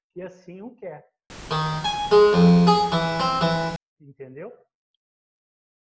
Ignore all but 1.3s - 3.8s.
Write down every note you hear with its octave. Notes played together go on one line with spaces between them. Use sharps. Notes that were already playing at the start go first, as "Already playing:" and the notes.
D#3
G#5
G#3
F2
G#4
E3
C4
E3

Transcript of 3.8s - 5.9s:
entendeu?